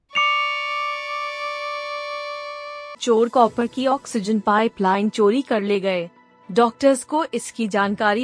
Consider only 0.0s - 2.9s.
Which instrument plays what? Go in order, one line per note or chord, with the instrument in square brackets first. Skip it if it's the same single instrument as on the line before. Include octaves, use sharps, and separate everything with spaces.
[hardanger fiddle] D5 C#6 [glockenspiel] D6 C#7 F7